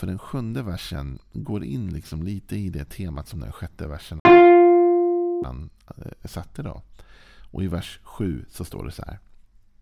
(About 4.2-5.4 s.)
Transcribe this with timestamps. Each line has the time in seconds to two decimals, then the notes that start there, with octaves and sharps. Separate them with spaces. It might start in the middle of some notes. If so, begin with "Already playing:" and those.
4.25 F4